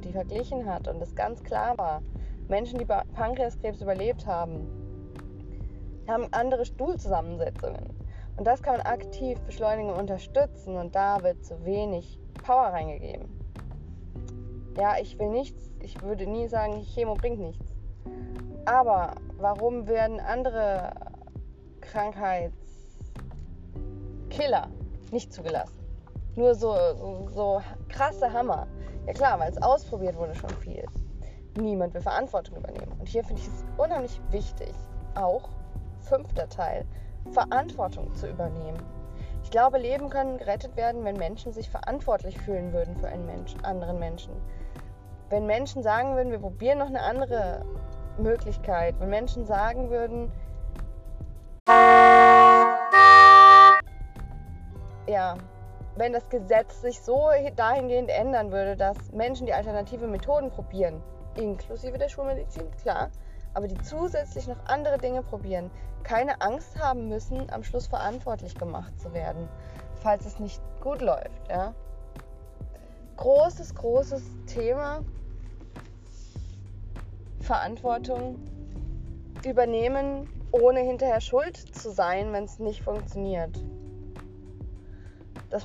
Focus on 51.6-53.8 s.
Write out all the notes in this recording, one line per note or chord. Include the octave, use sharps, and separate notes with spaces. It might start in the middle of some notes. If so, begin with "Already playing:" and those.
A#3 F#4
G4 D#5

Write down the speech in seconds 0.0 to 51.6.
die verglichen hat und es ganz klar war. Menschen, die Pankreaskrebs überlebt haben, haben andere Stuhlzusammensetzungen. Und das kann man aktiv beschleunigen und unterstützen und da wird zu wenig Power reingegeben. Ja, ich will nichts, ich würde nie sagen, Chemo bringt nichts. Aber warum werden andere Krankheitskiller nicht zugelassen? Nur so, so, so krasse Hammer. Ja klar, weil es ausprobiert wurde schon viel. Niemand will Verantwortung übernehmen. Und hier finde ich es unheimlich wichtig, auch fünfter Teil, Verantwortung zu übernehmen. Ich glaube, Leben können gerettet werden, wenn Menschen sich verantwortlich fühlen würden für einen Mensch, anderen Menschen. Wenn Menschen sagen würden, wir probieren noch eine andere Möglichkeit. Wenn Menschen sagen würden,